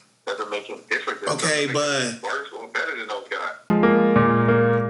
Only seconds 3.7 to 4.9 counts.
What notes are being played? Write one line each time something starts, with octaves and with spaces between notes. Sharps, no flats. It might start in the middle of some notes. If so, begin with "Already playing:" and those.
Already playing: F3 G#3
A#3
A#2
A#3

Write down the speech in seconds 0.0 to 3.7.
doesn't make him different. Than Okay, but- worse or better than those guys.